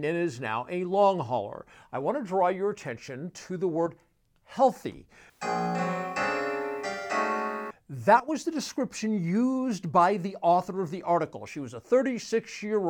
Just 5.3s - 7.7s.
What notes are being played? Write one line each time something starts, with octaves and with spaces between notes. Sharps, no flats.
A#1 G#4 G5 G#5
F#3 C4
C#3 C4 D4 G#4 A4
G4 D5 F5 G5
G#3 A3 C#4 D#4 F#4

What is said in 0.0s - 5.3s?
and is now a long hauler. I want to draw your attention to the word healthy.